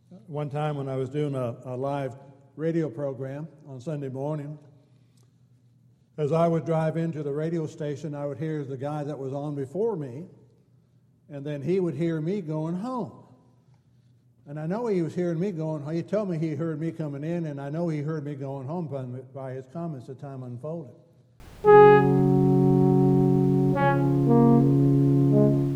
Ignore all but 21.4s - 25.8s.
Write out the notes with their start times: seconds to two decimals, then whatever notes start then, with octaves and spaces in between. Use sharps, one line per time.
21.65 C#3 F#3 G#4
23.74 C#3 F3 C#4
24.27 A#3
25.31 G#3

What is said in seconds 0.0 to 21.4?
one time when I was doing a, a live radio program on Sunday morning. As I would drive into the radio station, I would hear the guy that was on before me, and then he would hear me going home. And I know he was hearing me going He told me he heard me coming in, and I know he heard me going home by his comments as time unfolded.